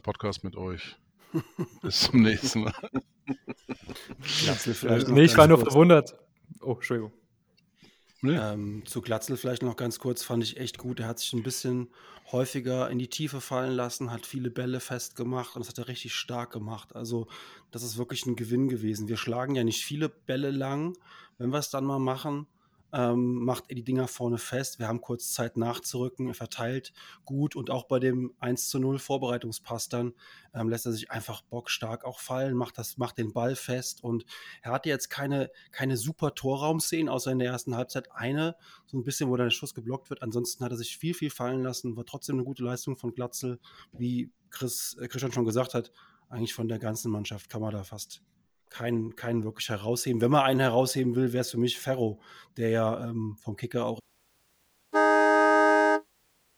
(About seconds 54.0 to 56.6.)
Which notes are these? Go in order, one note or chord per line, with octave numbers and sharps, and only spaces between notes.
D#4 G#4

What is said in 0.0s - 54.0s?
Podcast mit euch. Bis zum nächsten Mal. nee, ich war nur verwundert. Oh, Entschuldigung. Nee. Ähm, zu Glatzel vielleicht noch ganz kurz, fand ich echt gut. Er hat sich ein bisschen häufiger in die Tiefe fallen lassen, hat viele Bälle festgemacht und das hat er richtig stark gemacht. Also, das ist wirklich ein Gewinn gewesen. Wir schlagen ja nicht viele Bälle lang. Wenn wir es dann mal machen, ähm, macht er die Dinger vorne fest. Wir haben kurz Zeit nachzurücken, er verteilt gut und auch bei dem 1 zu 0 Vorbereitungspass dann ähm, lässt er sich einfach bockstark auch fallen, macht, das, macht den Ball fest und er hatte jetzt keine, keine super Torraumszenen, außer in der ersten Halbzeit eine, so ein bisschen, wo der Schuss geblockt wird. Ansonsten hat er sich viel, viel fallen lassen, war trotzdem eine gute Leistung von Glatzel, wie Chris, äh, Christian schon gesagt hat, eigentlich von der ganzen Mannschaft kann man da fast keinen, keinen wirklich herausheben. Wenn man einen herausheben will, wäre es für mich Ferro, der ja ähm, vom Kicker auch